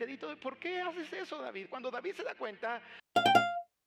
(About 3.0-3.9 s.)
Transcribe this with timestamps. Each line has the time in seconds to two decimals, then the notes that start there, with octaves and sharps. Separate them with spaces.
3.16 F5
3.26 G5
3.35 F5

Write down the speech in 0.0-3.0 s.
di todo. ¿Por qué haces eso, David? Cuando David se da cuenta,